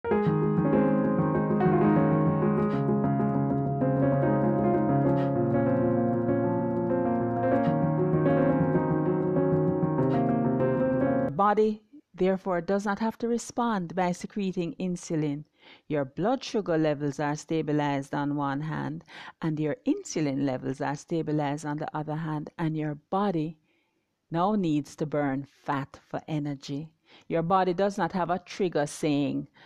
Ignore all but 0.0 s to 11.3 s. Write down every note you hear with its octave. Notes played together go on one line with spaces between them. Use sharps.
A#4
G#3 G#4
D#3
G#3
D#3
C#4
G#3 C4
G#3
G#3
D#3
G#3 D#4
G#3
D#3 F#4
F4
G#3 D#4
D#3 C#4
D#3
D#3
G#3
G#3
C#3
G#3
C#3
G#3
C#3
C#3
C#3
C#3 C4
C#3
C#4
C#3
G#3 D#4
G#3 F4
G#3
F4
G#3 D#4
C#3
F3 C#4
F3
A#2
A#2 C#4
F3 C4
A#2
A#3
A#2
A#2 C#4
F3
A#2
F3
F3 C4
A#3
A#2
A#3
C4
A#3 C#4
D#3
D#3
F#3
D#3 D#4
A#3 C#4
C4
F#3
C#4
D#3
D#3 D#4
D#3
F#3
F#3
D#3 C#4
D#3
D#3
D#3
C3
A#3
A#3
C3
C3 C4
C3 C4
C3
C#4
A#3